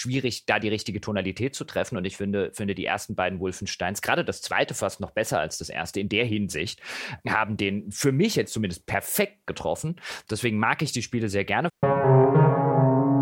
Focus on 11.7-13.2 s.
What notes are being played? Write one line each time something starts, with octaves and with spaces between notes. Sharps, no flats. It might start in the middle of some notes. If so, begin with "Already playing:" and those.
C#3
C3
C#3
D#3
C#3
C3
C#3